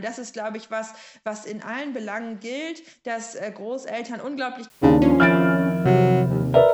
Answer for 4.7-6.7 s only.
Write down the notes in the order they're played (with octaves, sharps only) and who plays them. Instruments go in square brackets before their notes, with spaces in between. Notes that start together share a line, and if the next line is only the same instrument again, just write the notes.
[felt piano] D#2 D4 [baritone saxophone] C#3
[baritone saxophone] F3 [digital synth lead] C#4
[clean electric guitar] F2 D#3 E4 [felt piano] F6 A6 D7
[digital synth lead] C3 [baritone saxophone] F#3
[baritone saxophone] D#2
[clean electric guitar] A#4 [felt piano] B4 D5 E5